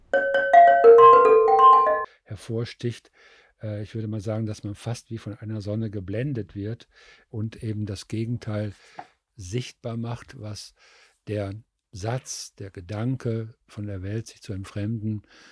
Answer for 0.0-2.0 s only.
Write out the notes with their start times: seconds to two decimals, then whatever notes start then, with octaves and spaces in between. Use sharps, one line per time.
0.14 C#5
0.34 C#5
0.53 F5
0.67 C#5
0.84 A#4
0.98 C6
1.13 B4
1.25 A4
1.48 G5
1.59 C6
1.73 G#5
1.86 D#5